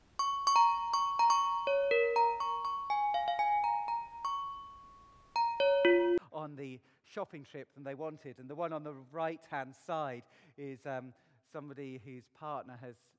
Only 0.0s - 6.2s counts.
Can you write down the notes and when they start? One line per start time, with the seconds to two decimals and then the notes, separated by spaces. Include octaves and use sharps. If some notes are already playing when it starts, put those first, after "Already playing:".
0.19 C#6
0.47 C#6
0.56 A#5
0.94 C#6
1.19 A#5
1.30 C#6
1.67 C#5
1.91 A#4
2.16 A#5
2.40 C#6
2.65 C#6
2.90 G#5
3.14 F5
3.28 F5
3.39 G#5
3.64 A#5
3.88 A#5
4.25 C#6
5.36 A#5
5.60 C#5
5.85 F4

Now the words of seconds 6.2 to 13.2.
on the shopping trip than they wanted. And the one on the right hand side is um, somebody whose partner has